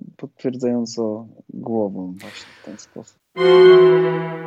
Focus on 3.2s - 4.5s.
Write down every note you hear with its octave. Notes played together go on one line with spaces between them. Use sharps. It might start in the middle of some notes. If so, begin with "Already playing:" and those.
F3 F#4 C6
E3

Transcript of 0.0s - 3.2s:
potwierdzająco głową właśnie w ten sposób.